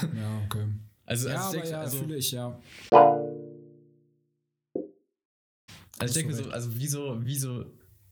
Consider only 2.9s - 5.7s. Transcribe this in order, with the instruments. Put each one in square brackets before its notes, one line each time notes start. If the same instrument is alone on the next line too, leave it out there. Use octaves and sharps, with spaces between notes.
[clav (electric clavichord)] A#2 D3 B4 F5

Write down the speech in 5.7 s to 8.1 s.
also ich denke so, also wieso, wieso